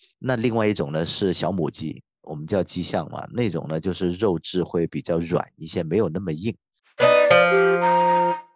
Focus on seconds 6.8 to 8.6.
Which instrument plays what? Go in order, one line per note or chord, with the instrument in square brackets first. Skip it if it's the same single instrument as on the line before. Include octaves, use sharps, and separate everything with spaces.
[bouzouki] B3 D4 D#4 [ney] D5
[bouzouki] F3
[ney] G4
A#5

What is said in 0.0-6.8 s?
那另外一种呢是小母鸡，我们叫鸡象嘛，那种呢就是肉质会比较软一些，没有那么硬。